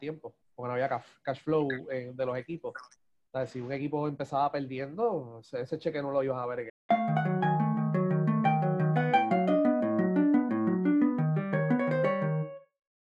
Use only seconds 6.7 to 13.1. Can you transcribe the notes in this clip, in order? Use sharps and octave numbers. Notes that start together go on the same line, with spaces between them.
A3 F5
D#3
F#5
F#3
D#3 G#5
A3
D#3
F#3
D#3
A3
D#3 G5
F#3
D#3
B3 F#5
A2 G5
F#3 F5
D4 D#5
B3
A2
F#3
D4
B3
A2
F#3
D4
B3
D#3
G3
D#3 C#5
B3
C#5
D#3 C5
G3 C#5
D#3